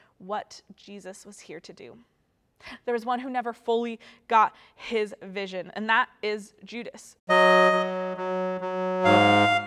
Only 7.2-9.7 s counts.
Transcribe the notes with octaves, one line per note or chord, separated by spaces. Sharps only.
F#3 D#5
F#3
F#3
F#3
G#2 F5